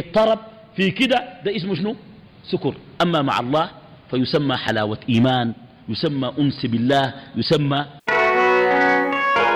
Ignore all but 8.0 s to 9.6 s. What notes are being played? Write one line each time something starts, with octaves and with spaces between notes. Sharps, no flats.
A3 F#4 B4
F#3 B3
C#4
C#5
G#3 D4 F4 A#4 B4 G#5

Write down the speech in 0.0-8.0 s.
الطرب في كده. ده اسمه شنو؟ سكر. أما مع الله فيسمى حلاوة إيمان يسمى أنس بالله يسمى